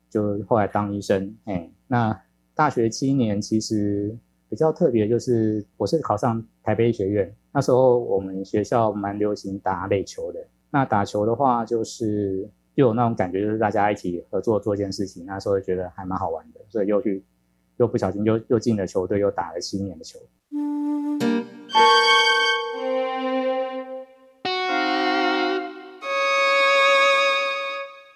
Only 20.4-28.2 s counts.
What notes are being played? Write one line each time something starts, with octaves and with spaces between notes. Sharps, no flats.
D4
G3 A#3
A#4 B4 A5 C#6 G6
C4
F#4
C4 D#4 F5
C#5 D#6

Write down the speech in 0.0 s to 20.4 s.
就后来当医生，哎，那大学七年其实比较特别，就是我是考上台北医学院，那时候我们学校蛮流行打垒球的。那打球的话，就是又有那种感觉，就是大家一起合作做一件事情，那时候觉得还蛮好玩的，所以又去又不小心又又进了球队，又打了七年的球，